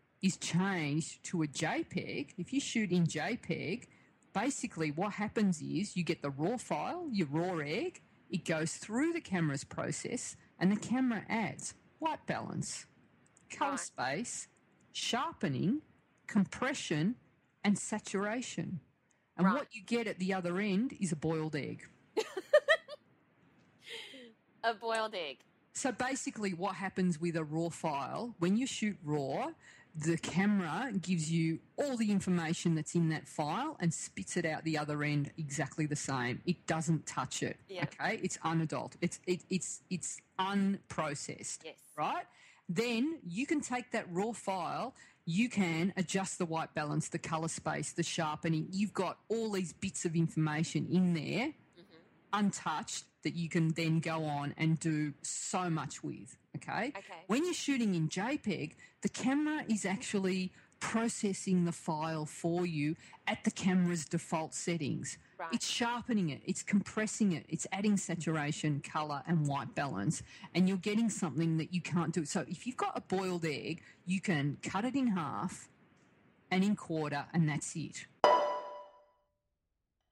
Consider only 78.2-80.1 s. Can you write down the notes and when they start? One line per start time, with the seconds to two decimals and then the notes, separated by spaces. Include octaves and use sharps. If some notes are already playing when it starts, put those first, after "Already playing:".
78.24 D5 B5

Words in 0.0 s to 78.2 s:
is changed to a JPEG, if you shoot in JPEG, basically what happens is you get the raw file, your raw egg, it goes through the camera's process, and the camera adds white balance, color space, sharpening, compression, and saturation. And Right. what you get at the other end is a boiled egg. A boiled egg. So basically, what happens with a raw file, when you shoot raw, the camera gives you all the information that's in that file and spits it out the other end exactly the same. It doesn't touch it. Yeah. Okay, it's unadult. It's it, it's it's unprocessed. Yes. Right. Then you can take that raw file. You can adjust the white balance, the color space, the sharpening. You've got all these bits of information in there mm-hmm. untouched that you can then go on and do so much with. Okay? Okay. When you're shooting in JPEG, the camera is actually processing the file for you at the camera's default settings. Right. It's sharpening it, it's compressing it, it's adding saturation, color, and white balance, and you're getting something that you can't do. So if you've got a boiled egg, you can cut it in half and in quarter, and that's it.